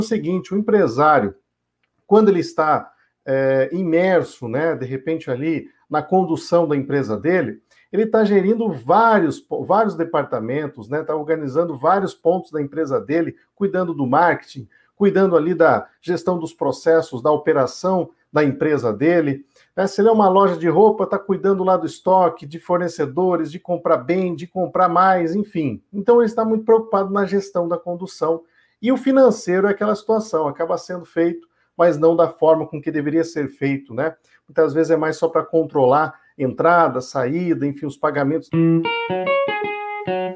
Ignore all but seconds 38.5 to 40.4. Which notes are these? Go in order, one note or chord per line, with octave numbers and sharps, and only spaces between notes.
E3
A#4
F#3
C#5
G#4
G#4
F#3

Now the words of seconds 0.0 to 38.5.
seguinte: o empresário quando ele está é, imerso, né, de repente ali na condução da empresa dele, ele está gerindo vários, vários departamentos, né, está organizando vários pontos da empresa dele, cuidando do marketing, cuidando ali da gestão dos processos, da operação da empresa dele. Né? Se ele é uma loja de roupa, está cuidando lá do estoque, de fornecedores, de comprar bem, de comprar mais, enfim. Então ele está muito preocupado na gestão da condução. E o financeiro é aquela situação, acaba sendo feito mas não da forma com que deveria ser feito, né? Muitas vezes é mais só para controlar entrada, saída, enfim, os pagamentos